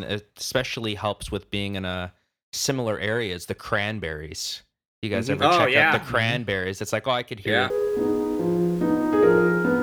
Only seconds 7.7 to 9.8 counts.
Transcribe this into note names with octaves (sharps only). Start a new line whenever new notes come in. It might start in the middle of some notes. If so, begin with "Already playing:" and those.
Already playing: G#4 B4
B3 D#4
F3
B3 D#4
G#4
F3 A#4
B3